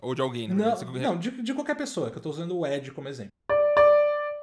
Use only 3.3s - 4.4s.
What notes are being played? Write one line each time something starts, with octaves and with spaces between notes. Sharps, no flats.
D5
D5